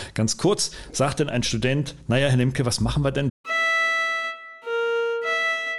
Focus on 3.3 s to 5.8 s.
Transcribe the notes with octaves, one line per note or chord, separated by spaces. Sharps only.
E5
A#4
E5